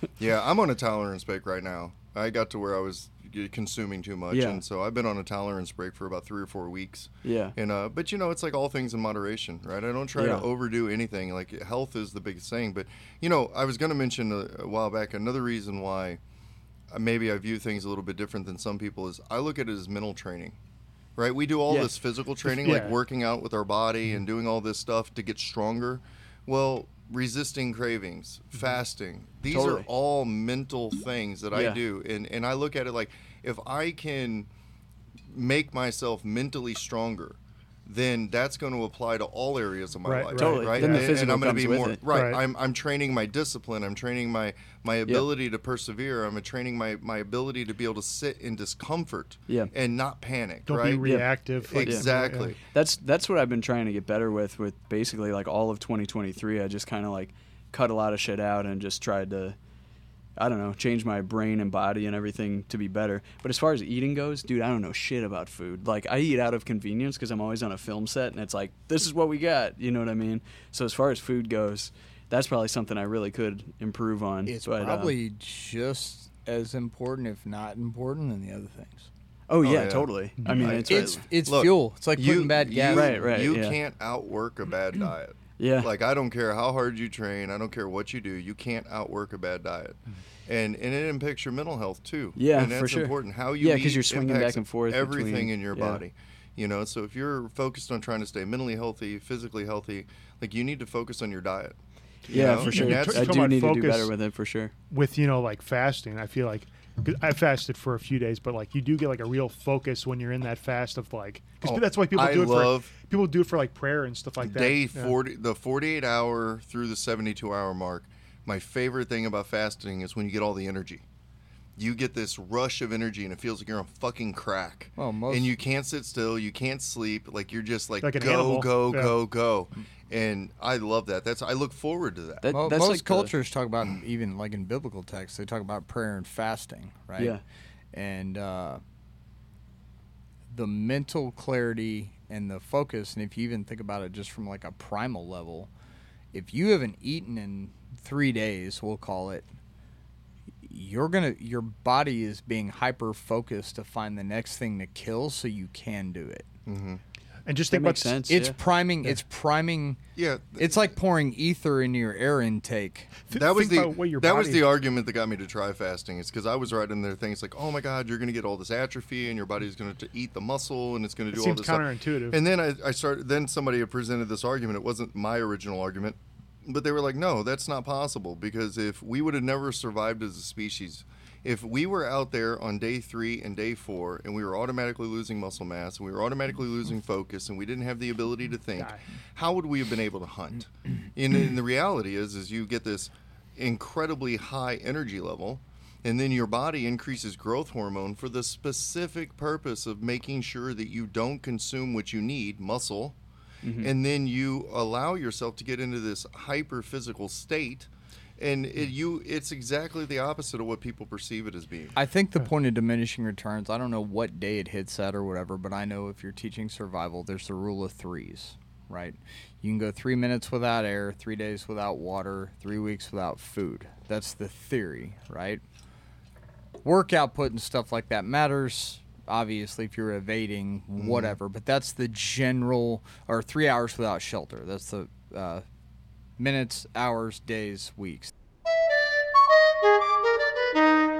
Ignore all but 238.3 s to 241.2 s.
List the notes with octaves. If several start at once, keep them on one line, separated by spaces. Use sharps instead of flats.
E5
D5
C#6
D#5
G#4
D6
A#4
D5
B4
D#4